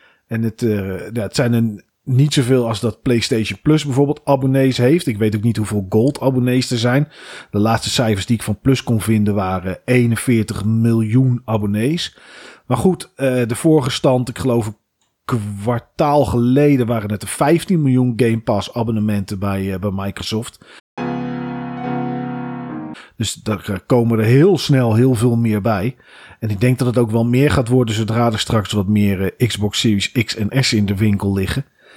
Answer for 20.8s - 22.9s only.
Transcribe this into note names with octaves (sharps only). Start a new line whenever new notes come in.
C#2 C#3 F3 B3 G#5
F#5
C#2 C#3 F3 B3 G#5
G#2 D#3 A#3